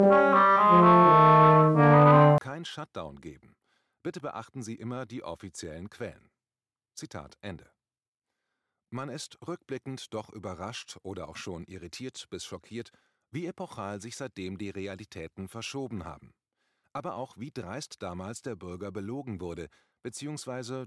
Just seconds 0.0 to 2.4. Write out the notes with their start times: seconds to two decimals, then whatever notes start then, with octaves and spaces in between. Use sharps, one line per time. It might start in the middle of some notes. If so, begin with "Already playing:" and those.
Already playing: G3
0.11 C#4
0.33 G3
0.58 G#3
0.69 F3
0.81 A3
1.05 D#3
1.76 D3 A#3
1.94 B3
2.05 B3
2.12 C4